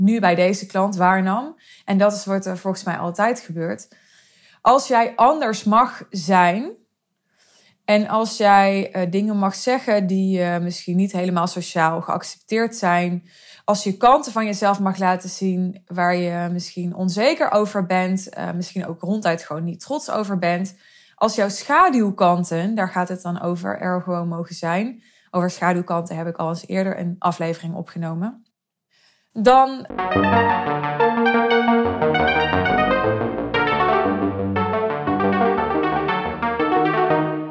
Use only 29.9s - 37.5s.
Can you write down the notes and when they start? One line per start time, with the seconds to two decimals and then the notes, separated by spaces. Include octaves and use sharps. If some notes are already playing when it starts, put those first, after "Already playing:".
Already playing: G1
29.98 F#3
30.11 G2 D#5
30.24 A5
30.32 A#3 A#5
30.49 F#3 A5
30.66 D3
30.83 D3
31.00 A#3 A5
31.17 A#3
31.26 G5
31.34 A#3
31.50 A#3 F#5
31.68 A#3
31.85 F#2
32.01 D#3
32.14 F#5
32.19 D#2
32.28 G5
32.35 D#3 A#5
32.53 F#2
32.65 F#5
32.70 G1
32.78 D#5
32.86 G1 C5
33.04 A2
33.20 A#1
33.37 A#1
33.54 D3 A#4
33.67 A4
33.72 D2
33.80 F#4
33.88 A3 G4
34.05 G2
34.22 G2
34.39 G2
34.56 F#3 A4
34.73 A3
34.90 D3
35.07 G2 F#4
35.20 G4
35.24 G2
35.32 F#4
35.41 A#3 G4
35.57 D2 A4
35.70 G4
35.75 D#3
35.83 F#4
35.92 D2 G4
36.08 F#3 A4
36.25 D#2
36.42 A#3
36.59 D#3 A4
36.72 F#4
36.76 D#3
36.85 G4
36.93 A3 F#4
37.10 D#3 D#4